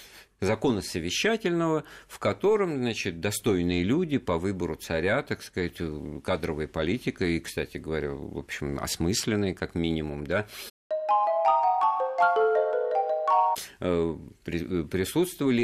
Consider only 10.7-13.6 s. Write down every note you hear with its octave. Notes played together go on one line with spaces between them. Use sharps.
D#5
G#5 C6
E5
G5 A#5 D#6
F#5
A5 C#6
C5
F5 A5 C#6 F6
A4
C5 D#5
B4
D#5 G5
D#5
F#5 A#5 C#6